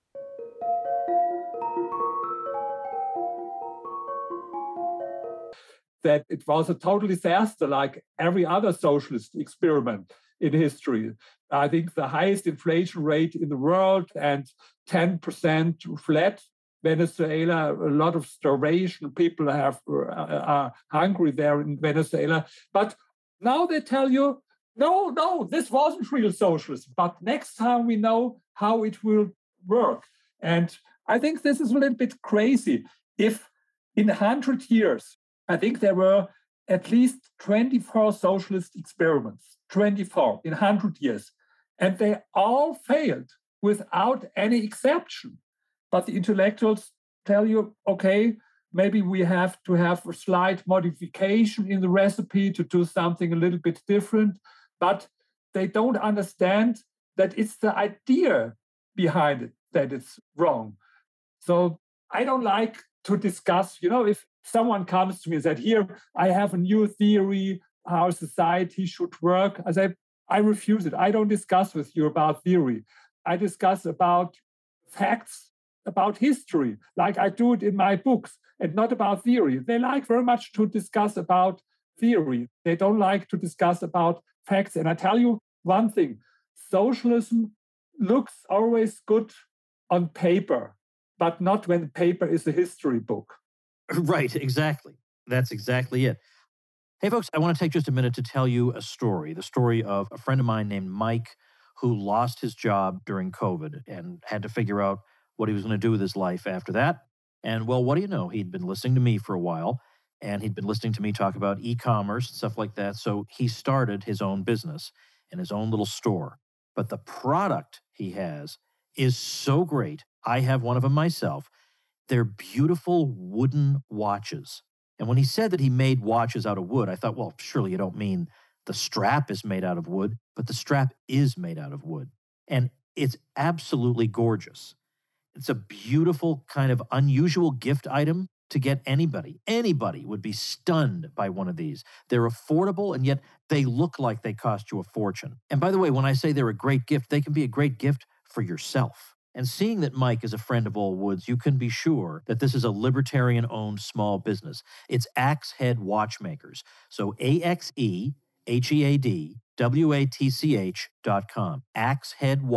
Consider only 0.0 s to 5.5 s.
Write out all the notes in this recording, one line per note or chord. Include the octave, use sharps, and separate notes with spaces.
C#5
A#4
A#4 F5
C#5 F5
F4 F5
F4
A#4
A#5
F4
C#6
A#4
A#4 E6
C#5
G#5
C#5
G5
A#4
F4 F5
F4 G5
A#4 A#5
A#4 C#6
C#5 C#6
F4 C6
F4 G#5
F4 F5
C#5 E5
A#4